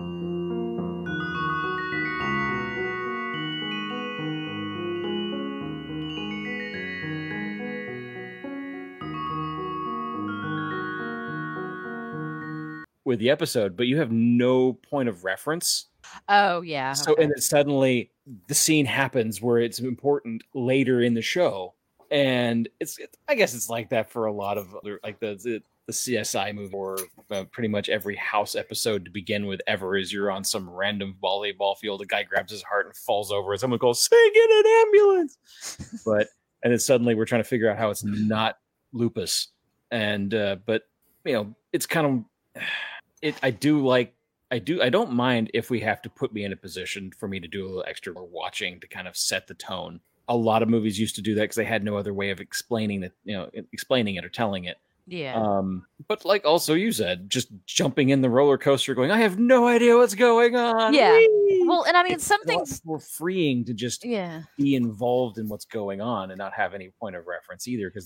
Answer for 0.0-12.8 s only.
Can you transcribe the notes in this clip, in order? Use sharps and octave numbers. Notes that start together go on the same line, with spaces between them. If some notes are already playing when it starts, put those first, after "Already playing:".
Already playing: F2 F7
F3
A#3
F2
D#2 F#6
D#6
D#3 C#6
D#6
F#3 C#6
A#6
D#2 B6
C#7
C#2 F7
B2
F#3
A#3
D#3 F#7
F#7
G#3
D#7
B3 F7
D#3
G#2
F3
F7
G#3 F#7
C#4
D#2
D#3
F#7
F7
G#3 D#7
C#7
B3 B6
A#6
F#2 G#6
D#3
G#3 G#6
B3
B2
F#3
C#4
F#4
D#2 D#6
C#6
D#3 D#6
F#3
A#3
G#2
F6
D#3 F#6
G#6
F#3 A#6
A#3
D#3
F#3
A#3
D#3
D#3 A#6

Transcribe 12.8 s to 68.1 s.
with the episode, but you have no point of reference. Oh yeah. So okay. and then suddenly the scene happens where it's important later in the show, and it's it, I guess it's like that for a lot of other like the the, the CSI movie or uh, pretty much every house episode to begin with ever is you're on some random volleyball field, a guy grabs his heart and falls over, and someone goes, "Say get an ambulance!" but and then suddenly we're trying to figure out how it's not lupus, and uh, but you know it's kind of it. I do like I do. I don't mind if we have to put me in a position for me to do a little extra watching to kind of set the tone. A lot of movies used to do that because they had no other way of explaining it, you know, explaining it or telling it. yeah. Um, but like also you said, just jumping in the roller coaster, going, I have no idea what's going on. Yeah. Well, and I mean, It's some a lot things. more freeing to just Yeah. be involved in what's going on and not have any point of reference either because